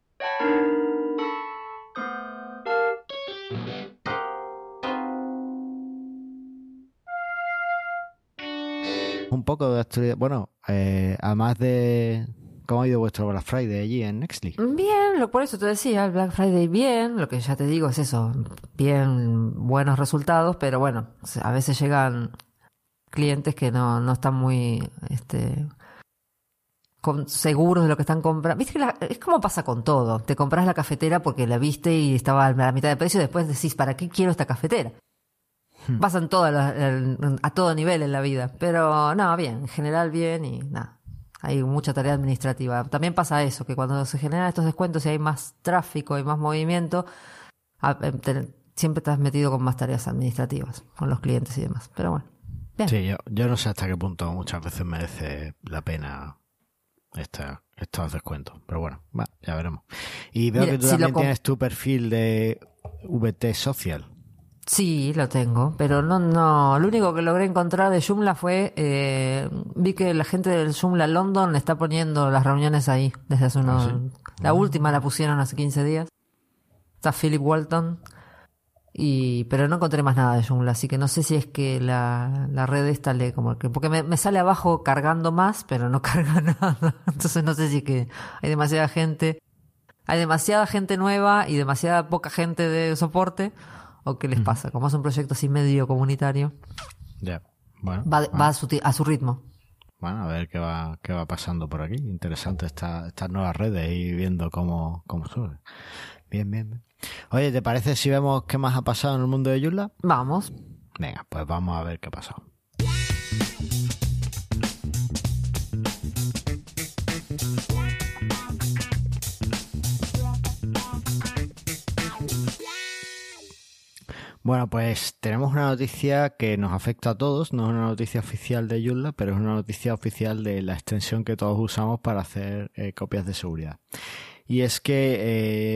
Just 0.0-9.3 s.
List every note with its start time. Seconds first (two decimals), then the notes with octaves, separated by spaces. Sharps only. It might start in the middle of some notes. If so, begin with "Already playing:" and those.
0.20 C#5 D#5 F#5 G5 A5 B5
0.39 B3 D4 D#4 A#4 A#5 B5
1.18 A4 A5 B5 C#6 E6 C#7
1.95 A3 B3 C5 D#6 G6
2.66 G4 A#4 F5 A5 F6
3.10 C#5
3.28 G4
3.51 A#2 F#3
3.67 G3 B3
4.06 G4 A#4 C5 D#5 F5 F#5
4.83 C4 D#4 F4 F#4 B4
7.08 F5
8.39 D4 F#4
8.83 B1 G2 A3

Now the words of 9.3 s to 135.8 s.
un poco de actualidad? Bueno, eh, además de cómo ha ido vuestro Black Friday allí en Nextly. Bien, lo, por eso te decía, el Black Friday bien, lo que ya te digo es eso, bien buenos resultados, pero bueno, a veces llegan clientes que no, no están muy este, con- seguros de lo que están comprando. Viste que la- es como pasa con todo, te compras la cafetera porque la viste y estaba a la mitad de precio y después decís, ¿para qué quiero esta cafetera? Pasan todas las- a todo nivel en la vida, pero no, bien, en general bien y nada. Hay mucha tarea administrativa. También pasa eso, que cuando se generan estos descuentos y hay más tráfico y más movimiento, em, siempre estás metido con más tareas administrativas, con los clientes y demás. Pero bueno, bien. Sí, yo, yo no sé hasta qué punto muchas veces merece la pena esta- estos descuentos. Pero bueno, va, ya veremos. Y veo Mira, que tú si también tienes tu perfil de VT Social. Sí, lo tengo, pero no, no. Lo único que logré encontrar de Joomla fue, eh, vi que la gente del Joomla London está poniendo las reuniones ahí desde hace unos. La última la pusieron hace 15 días. Está Philip Walton. Y, pero no encontré más nada de Joomla, así que no sé si es que la, la red esta le como que, porque me, me sale abajo cargando más, pero no carga nada. Entonces no sé si es que hay demasiada gente, hay demasiada gente nueva y demasiada poca gente de soporte, o qué les pasa. Como es un proyecto así medio comunitario, Ya. Bueno, va, bueno, va a, su, a su ritmo. bueno, a ver qué va, qué va pasando por aquí. Interesante esta, estas nuevas redes y viendo cómo, cómo sube. Bien, bien, bien. Oye, ¿te parece si vemos qué más ha pasado en el mundo de Joomla? Vamos. Venga, pues vamos a ver qué ha pasado. Bueno, pues tenemos una noticia que nos afecta a todos, no es una noticia oficial de Joomla, pero es una noticia oficial de la extensión que todos usamos para hacer eh, copias de seguridad. Y es que